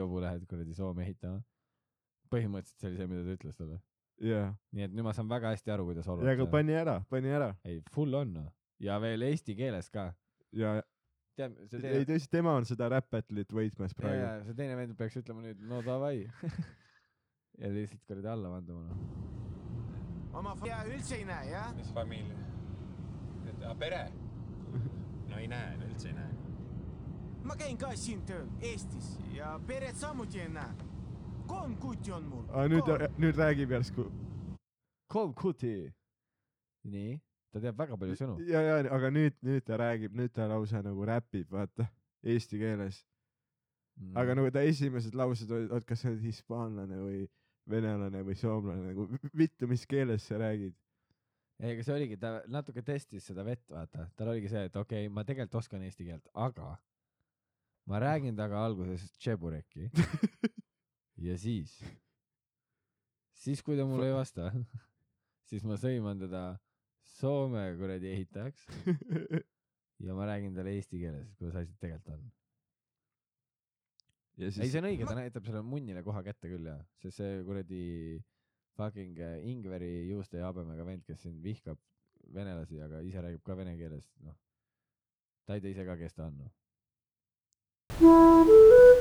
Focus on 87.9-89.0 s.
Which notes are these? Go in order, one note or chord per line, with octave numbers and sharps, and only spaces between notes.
E4
A4
B4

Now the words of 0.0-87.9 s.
jobu lähed kuradi Soome ehitama. põhimõtteliselt see oli see, mida ta ütles talle. jaa, nii et nüüd ma saan väga hästi aru, kuidas ja aga pani ära, pani ära ei, full on noh. Ja veel eesti keeles ka. ja tead, see ei teine, tõsi, tema on seda rap battle'it võitmas praegu. see teine vend peaks ütlema nüüd no davai. ja lihtsalt kuradi alla vanduma noh. oma fa- ja üldse ei näe jah? mis familia? pere? no ei näe, üldse ei näe. ma käin ka siin tööl Eestis ja peret samuti ei näe. kolm kuti on mul. aga nüüd, nüüd räägib järsku kolm kuti. nii, ta teab väga palju sõnu. ja, ja aga nüüd, nüüd ta räägib, nüüd ta lausa nagu räpib, vaata, eesti keeles. Mm. aga nagu ta esimesed laused olid, oot, kas sa oled hispaanlane või venelane või soomlane, nagu vittu, mis keeles sa räägid. ei, aga see oligi, ta natuke testis seda vett, vaata, tal oligi see, et okei okay,, ma tegelikult oskan eesti keelt, aga ma räägin temaga alguses tšebureki ja siis, siis kui ta mulle ei vasta, siis ma sõiman teda Soome kuradi ehitajaks ja ma räägin talle eesti keeles, kuidas asjad tegelikult on. ja ei, siis see on õige, ta näitab sellele munnile koha kätte küll ja, sest see kuradi fucking äh, Ingveri juuste ja habemega vend, kes siin vihkab venelasi, aga ise räägib ka vene keeles, noh. ta ei tea ise ka, kes ta on, noh.